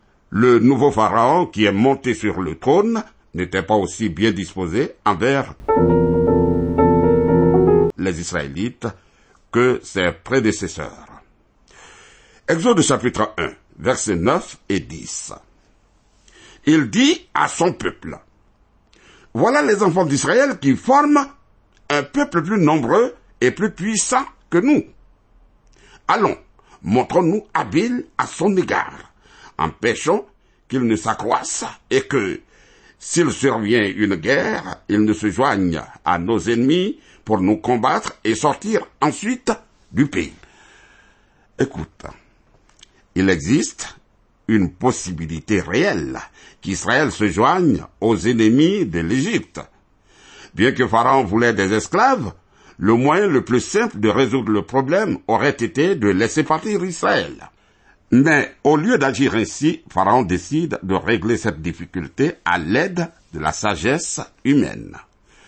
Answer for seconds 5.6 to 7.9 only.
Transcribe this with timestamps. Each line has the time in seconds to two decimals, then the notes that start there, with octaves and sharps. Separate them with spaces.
5.68 A4
5.76 E2 C3 F3 A#4
5.89 A#4
6.14 A#4
6.27 E2 C3 F3 A4
6.78 E2 C3 F3 A4
7.03 A#4
7.28 E2 C3 F3 A#4
7.42 A#4
7.54 F#4
7.67 G#4